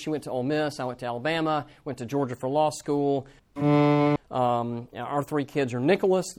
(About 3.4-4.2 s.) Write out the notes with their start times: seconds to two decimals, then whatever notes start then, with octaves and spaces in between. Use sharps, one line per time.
3.60 D3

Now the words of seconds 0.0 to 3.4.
She went to Ole Miss. I went to Alabama. Went to Georgia for law school.